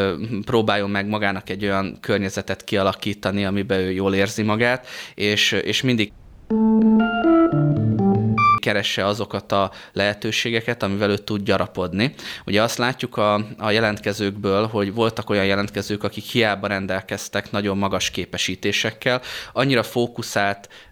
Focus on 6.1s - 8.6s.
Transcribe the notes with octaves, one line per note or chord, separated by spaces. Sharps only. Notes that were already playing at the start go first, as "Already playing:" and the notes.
A3
A3
F5
E4
D3
A2
G3
A2
D6